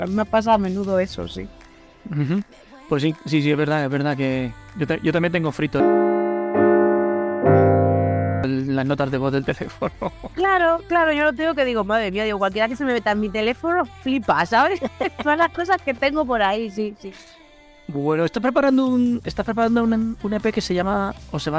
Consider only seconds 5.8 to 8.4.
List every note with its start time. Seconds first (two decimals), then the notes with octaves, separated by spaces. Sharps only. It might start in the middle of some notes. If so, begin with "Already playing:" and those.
Already playing: G#3 D4 F4
6.54 G#3 D4 F4
7.42 G2 D#3 G3 C4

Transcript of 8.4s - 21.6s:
el- las notas de voz del teléfono. Claro, claro, yo lo tengo que digo, madre mía, digo, cualquiera que se me meta en mi teléfono flipa, ¿sabes? Son las cosas que tengo por ahí, sí, sí. Bueno, está preparando un, está preparando un, un EP que se llama, o se va